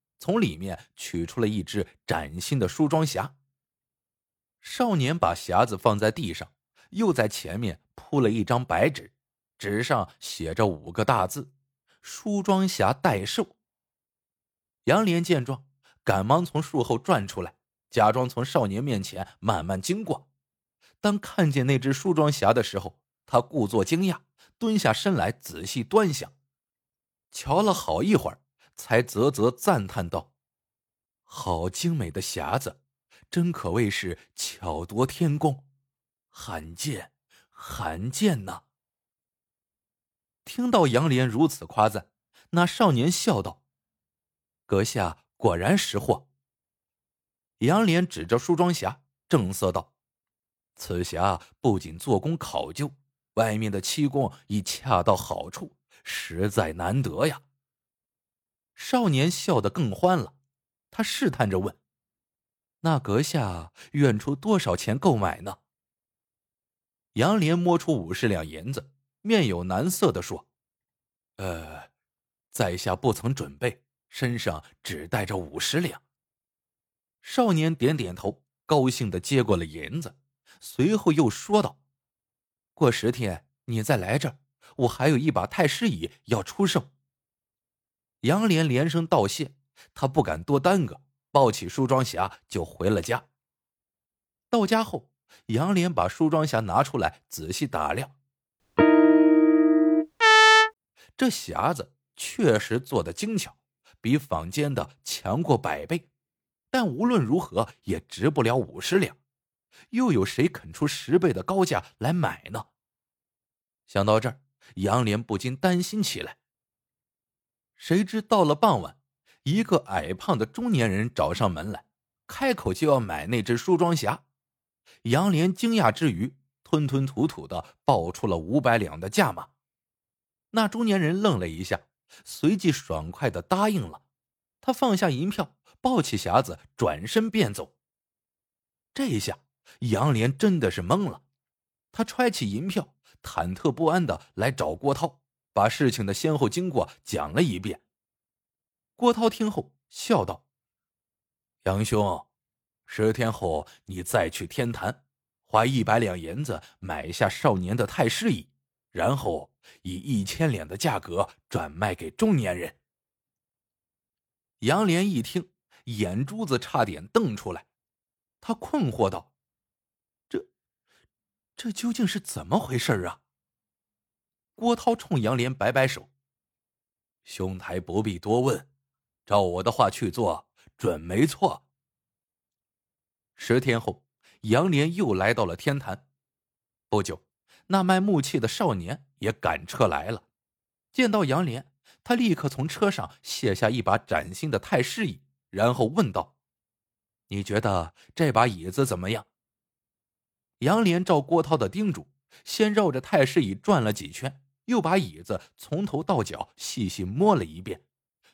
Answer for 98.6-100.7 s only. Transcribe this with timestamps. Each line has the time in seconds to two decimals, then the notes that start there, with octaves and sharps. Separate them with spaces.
98.79 D#4 E4 A#4
100.21 A4